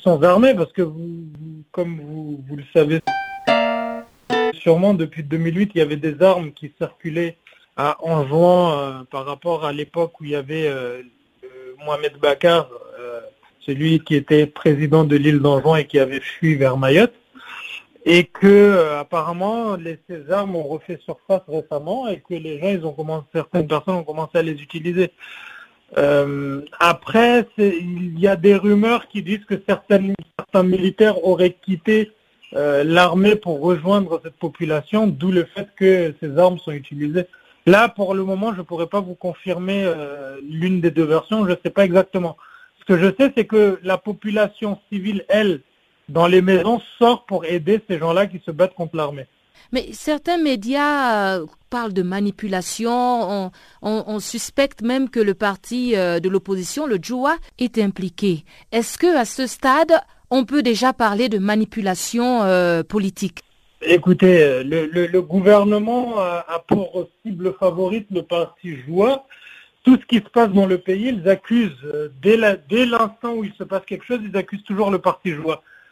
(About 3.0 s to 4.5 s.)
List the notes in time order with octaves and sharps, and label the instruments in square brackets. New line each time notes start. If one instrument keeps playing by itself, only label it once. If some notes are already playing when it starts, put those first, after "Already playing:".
[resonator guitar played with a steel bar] G5
A#3 D5 E5 F5
B3 A4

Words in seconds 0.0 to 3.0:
sont armées parce que, vous, comme vous, vous, le savez